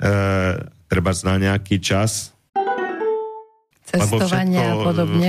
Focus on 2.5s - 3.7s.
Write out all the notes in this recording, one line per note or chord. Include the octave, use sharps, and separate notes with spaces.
G4
B4
F#4
E4
A4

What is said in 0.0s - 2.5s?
treba na nejaký čas.